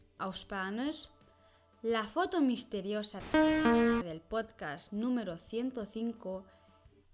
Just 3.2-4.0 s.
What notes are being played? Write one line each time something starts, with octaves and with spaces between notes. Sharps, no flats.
D#4
A#3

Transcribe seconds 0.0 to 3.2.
Auf Spanisch La foto misteriosa